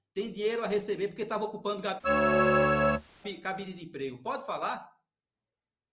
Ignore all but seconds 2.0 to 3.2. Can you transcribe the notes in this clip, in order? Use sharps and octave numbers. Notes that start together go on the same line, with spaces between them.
D2 C#5 E6